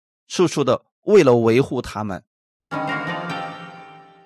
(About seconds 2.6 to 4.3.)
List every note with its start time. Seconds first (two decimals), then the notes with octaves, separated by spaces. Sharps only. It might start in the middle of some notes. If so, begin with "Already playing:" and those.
2.71 D3 D#3 G3 C#4
2.87 A#3 F#4 A#4 C5
3.07 F3 D#4 D5
3.29 G4 A4 G5